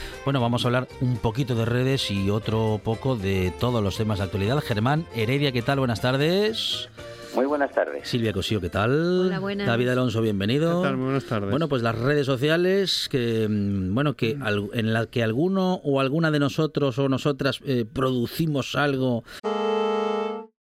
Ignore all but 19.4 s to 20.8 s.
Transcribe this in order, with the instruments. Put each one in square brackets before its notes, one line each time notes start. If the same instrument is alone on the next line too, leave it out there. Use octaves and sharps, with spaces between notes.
[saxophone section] G#3 A#3 A4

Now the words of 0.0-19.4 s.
Bueno, vamos a hablar un poquito de redes y otro poco de todos los temas de actualidad. Germán Heredia, ¿qué tal? Buenas tardes. Muy buenas tardes. Silvia Cosío, ¿qué tal? Hola, buenas. David Alonso, bienvenido. ¿Qué tal? Buenas tardes. Bueno, pues las redes sociales, que mm, bueno, que en las que alguno o alguna de nosotros o nosotras eh, producimos algo